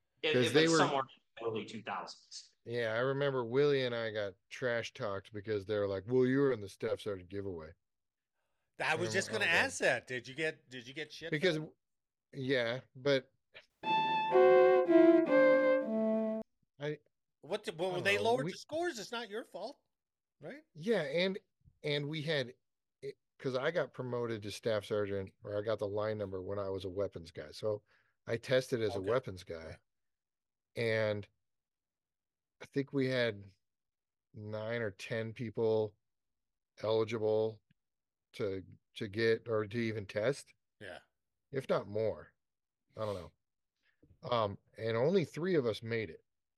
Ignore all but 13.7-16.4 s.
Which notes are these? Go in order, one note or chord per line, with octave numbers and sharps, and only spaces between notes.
A5
F#4 C5
E4 F4
D4 C5
A3